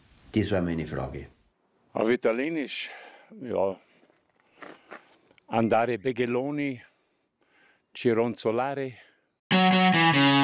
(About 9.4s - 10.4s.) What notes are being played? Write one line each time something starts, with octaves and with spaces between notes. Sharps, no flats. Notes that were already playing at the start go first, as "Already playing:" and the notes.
F#3
F#3
E3
C#3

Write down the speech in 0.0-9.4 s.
Das war meine Frage. Auf Italienisch, ja. Andare Begelloni, Cironzolare,